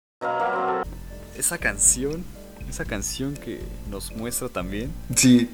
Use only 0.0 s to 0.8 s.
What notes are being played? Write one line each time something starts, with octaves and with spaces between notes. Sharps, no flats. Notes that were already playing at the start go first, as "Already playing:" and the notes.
B2 F#3 B4 F5
F#3 A#3
F#3 C4
A4